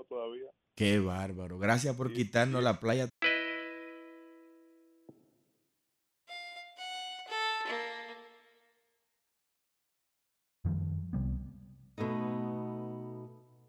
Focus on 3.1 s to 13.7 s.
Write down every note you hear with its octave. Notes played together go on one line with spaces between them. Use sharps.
E4 B4 D#5
F5
F#5
A4
A#3
F#2 D#3 F3 G3
C2 C3 G3 B3
B2 A3 B3 D#4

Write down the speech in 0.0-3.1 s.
todavía. Qué bárbaro. Gracias por quitarnos la playa